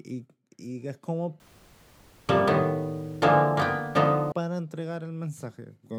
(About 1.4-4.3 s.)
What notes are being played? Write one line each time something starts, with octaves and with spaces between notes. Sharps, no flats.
C3 F3 G3 A#3
A2 D#3 B3
D3 E3 F3 G#3 A#3
A#3 B3 G5
D3 F3 B3 D#4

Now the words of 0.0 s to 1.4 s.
y, y es como